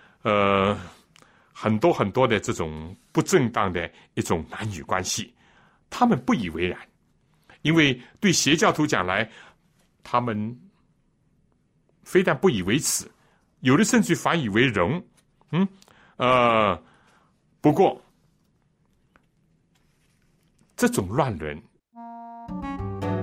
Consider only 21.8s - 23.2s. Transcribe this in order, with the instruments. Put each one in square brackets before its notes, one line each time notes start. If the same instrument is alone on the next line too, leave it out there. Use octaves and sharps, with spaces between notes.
[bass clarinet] A#3
[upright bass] F#3 [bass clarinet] D4
[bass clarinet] C#4 [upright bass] D#4
[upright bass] G2 [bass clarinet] G4
[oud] G#2 E3 F#3 [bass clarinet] D4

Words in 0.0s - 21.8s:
呃，很多很多的这种不正当的一种男女关系，他们不以为然，因为对邪教徒讲来，他们非但不以为耻，有的甚至反以为荣。”嗯，呃，不过这种乱伦